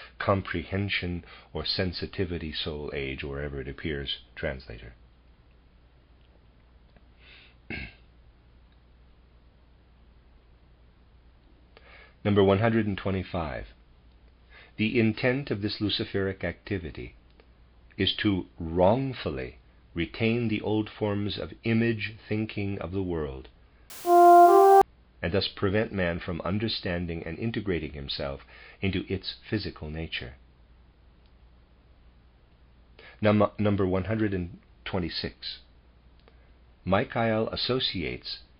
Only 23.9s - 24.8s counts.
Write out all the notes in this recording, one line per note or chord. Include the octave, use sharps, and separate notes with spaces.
F4
G4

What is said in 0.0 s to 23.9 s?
comprehension or sensitivity soul age wherever it appears, translator. Number 125. The intent of this Luciferic activity is to wrongfully retain the old forms of image thinking of the world,